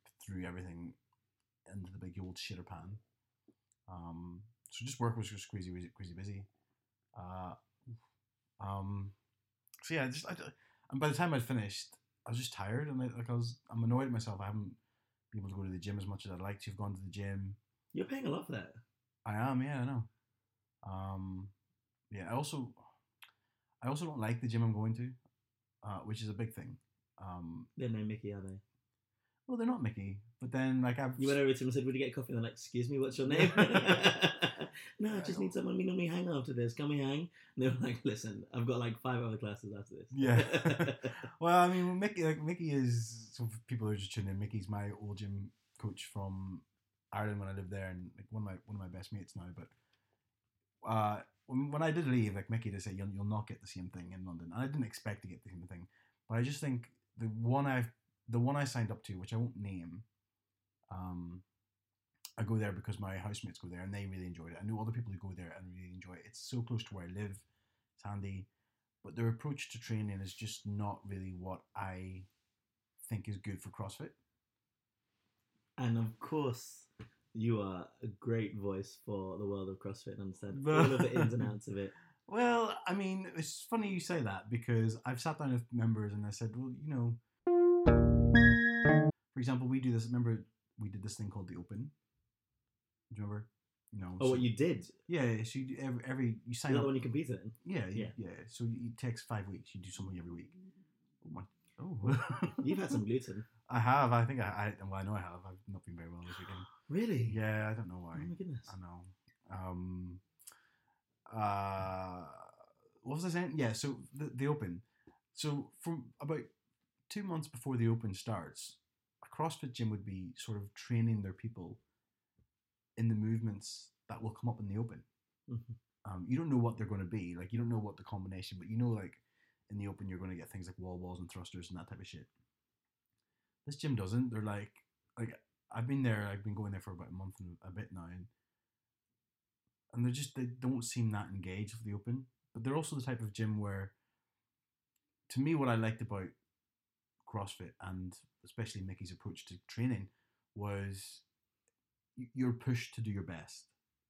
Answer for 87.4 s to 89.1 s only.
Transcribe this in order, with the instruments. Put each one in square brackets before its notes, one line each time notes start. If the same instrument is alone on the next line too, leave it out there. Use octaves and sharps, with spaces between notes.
[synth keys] F4
[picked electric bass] A#1 D#2 A#2
[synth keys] A#3 G#6 A#6
[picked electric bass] D3 D#3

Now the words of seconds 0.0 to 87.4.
threw everything into the big old shitter pan. Um, so just work was just crazy, crazy, crazy busy. Uh, um, so yeah, just I, and by the time I'd finished, I was just tired and I, like I was I'm annoyed at myself. I haven't been able to go to the gym as much as I'd like to have gone to the gym. You're paying a lot for that. I am, yeah, I know. Um, yeah, I also, I also don't like the gym I'm going to, uh, which is a big thing. Um, They're no Mickey, are they? well, they're not Mickey, but then like I've You went over to them and said, Would you get coffee? And they're like, Excuse me, what's your name? no, I just need someone we normally hang after this. Can we hang? And they were like, Listen, I've got like five other classes after this. Yeah. well, I mean, Mickey, like Mickey is so people who are just tuning in. Mickey's my old gym coach from Ireland when I lived there, and like one of my one of my best mates now. But uh, when, I did leave, like Mickey did say, you'll, you'll not get the same thing in London, and I didn't expect to get the same thing. But I just think the one I the one I signed up to, which I won't name, um, I go there because my housemates go there and they really enjoyed it. I know other people who go there and really enjoy it. It's so close to where I live. It's handy but their approach to training is just not really what I think is good for CrossFit. And of course, you are a great voice for the world of CrossFit and understand all of the ins and outs of it. Well, I mean, it's funny you say that because I've sat down with members and I said, well, you know,